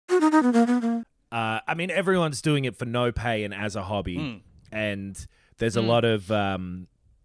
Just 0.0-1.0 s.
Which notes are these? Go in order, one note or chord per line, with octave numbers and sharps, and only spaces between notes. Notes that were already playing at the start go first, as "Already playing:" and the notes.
F#4
D#4
D#4
B3
A#3
B3
A#3